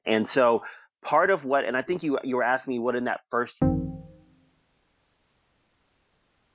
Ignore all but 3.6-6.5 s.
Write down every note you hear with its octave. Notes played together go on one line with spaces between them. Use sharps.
G1 F2 D#3 C4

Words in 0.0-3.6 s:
And so part of what, and I think you, you were asking me what in that first